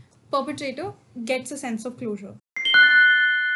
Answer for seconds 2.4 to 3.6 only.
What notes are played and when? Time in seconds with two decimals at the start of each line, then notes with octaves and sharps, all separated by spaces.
2.56 C7
2.65 G7
2.74 F#6
2.83 A6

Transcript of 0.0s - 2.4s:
perpetrator gets a sense of closure.